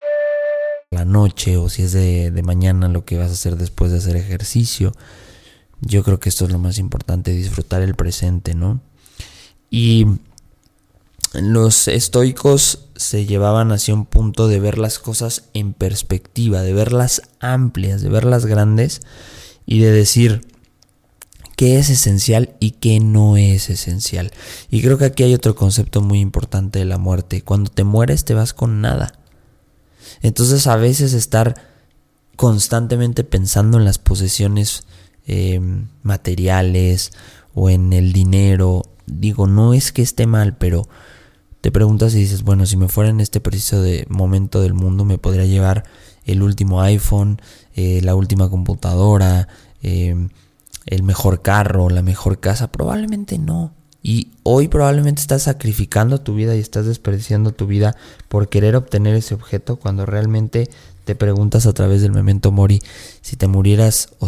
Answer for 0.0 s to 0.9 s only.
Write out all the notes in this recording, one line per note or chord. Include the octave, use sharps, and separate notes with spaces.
D5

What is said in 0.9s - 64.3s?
la noche o si es de, de mañana lo que vas a hacer después de hacer ejercicio. Yo creo que esto es lo más importante, disfrutar el presente, ¿no? Y los estoicos se llevaban hacia un punto de ver las cosas en perspectiva, de verlas amplias, de verlas grandes y de decir qué es esencial y qué no es esencial. Y creo que aquí hay otro concepto muy importante de la muerte. Cuando te mueres te vas con nada. Entonces a veces estar constantemente pensando en las posesiones eh, materiales o en el dinero, digo, no es que esté mal, pero te preguntas y dices, bueno, si me fuera en este preciso de momento del mundo, me podría llevar el último iPhone, eh, la última computadora, em, el mejor carro, la mejor casa. Probablemente no. Y hoy probablemente estás sacrificando tu vida y estás desperdiciando tu vida por querer obtener ese objeto cuando realmente te preguntas a través del memento mori si te murieras o